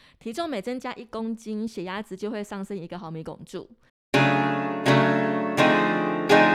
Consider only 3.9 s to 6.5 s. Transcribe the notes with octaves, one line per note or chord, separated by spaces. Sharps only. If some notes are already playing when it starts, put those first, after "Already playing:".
C#3 F#3 A3 D4 G#4
C#3 F#3 A3 D4
D3 F3 A3 C4 D#4 G#4
D3 F3 A3 C4 D#4 G#4